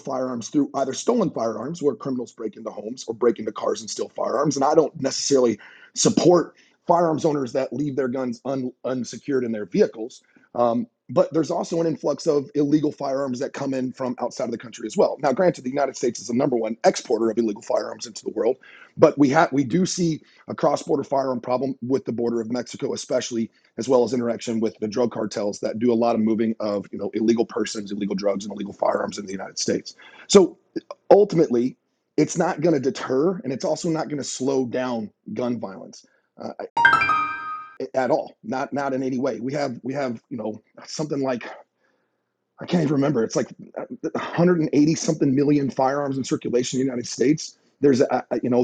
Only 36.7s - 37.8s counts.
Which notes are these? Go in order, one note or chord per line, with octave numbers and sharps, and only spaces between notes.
A#5
G6
E6
D7
D#6